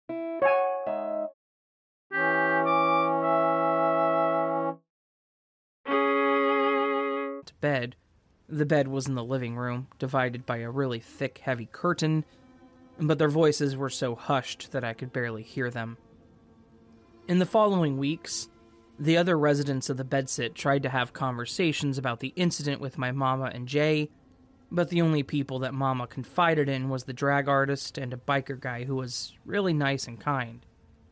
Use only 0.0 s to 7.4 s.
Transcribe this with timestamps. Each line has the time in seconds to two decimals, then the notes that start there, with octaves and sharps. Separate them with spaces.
0.09 E4
0.42 C#5 F#5 G#5
0.86 G#3 D#4 E5
2.13 E3 C#4 G4
2.66 D6
3.23 E5
5.86 C#4 G#4